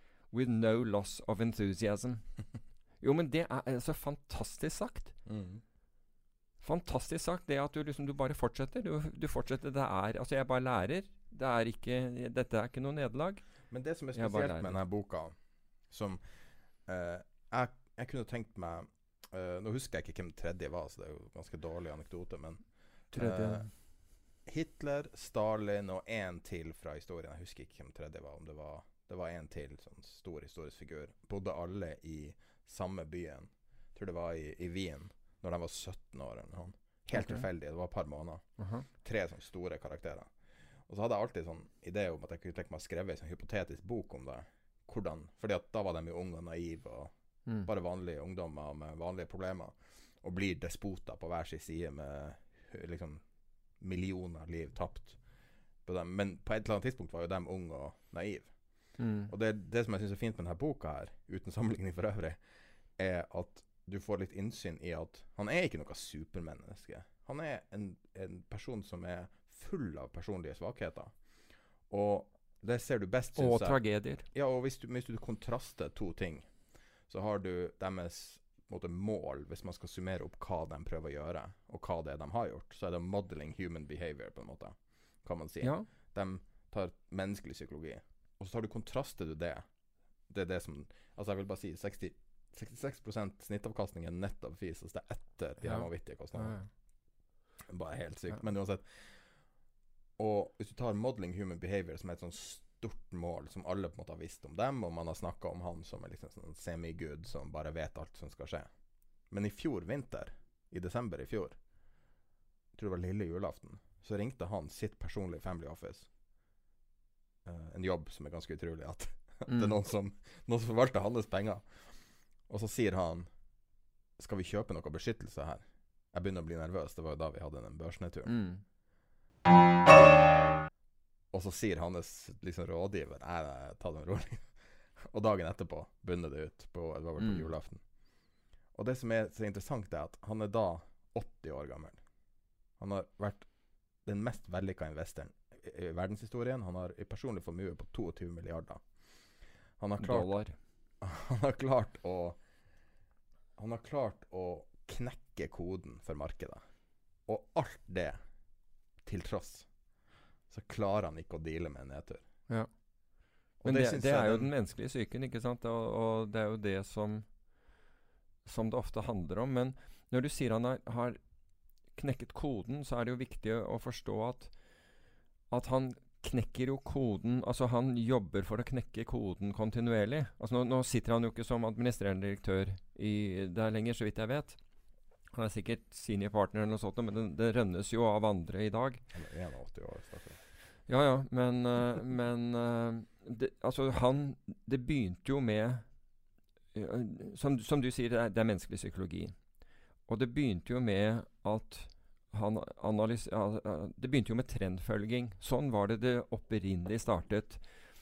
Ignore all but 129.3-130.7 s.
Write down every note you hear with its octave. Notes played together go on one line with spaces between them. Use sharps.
F2
D#2 D4 C#5 D#5 C#6 E7